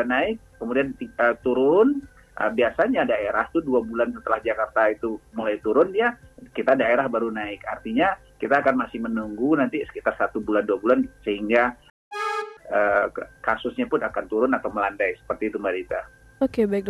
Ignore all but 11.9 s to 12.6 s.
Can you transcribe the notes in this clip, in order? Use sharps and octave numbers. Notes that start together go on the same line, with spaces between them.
G#4 A4 G#5